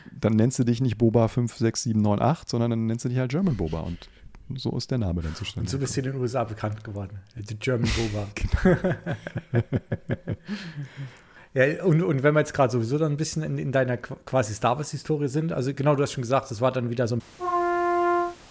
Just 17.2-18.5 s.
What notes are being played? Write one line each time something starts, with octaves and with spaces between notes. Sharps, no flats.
F4